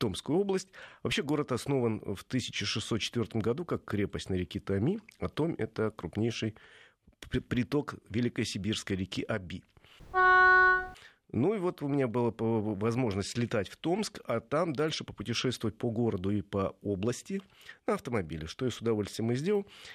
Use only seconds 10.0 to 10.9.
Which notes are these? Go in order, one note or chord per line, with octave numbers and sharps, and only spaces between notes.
F#4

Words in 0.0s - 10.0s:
Томскую область. Вообще город основан в 1604 году как крепость на реке Томи, а Том— это крупнейший при- приток Великой Сибирской реки Аби.